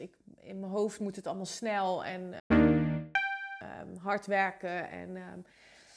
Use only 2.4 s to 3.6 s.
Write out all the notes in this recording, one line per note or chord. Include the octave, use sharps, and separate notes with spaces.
D#2 D#3 A#3 D4
G5